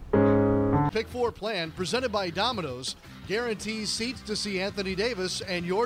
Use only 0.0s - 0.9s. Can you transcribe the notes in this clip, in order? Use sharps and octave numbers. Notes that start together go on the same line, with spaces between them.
G#2 G#3 C#4
D3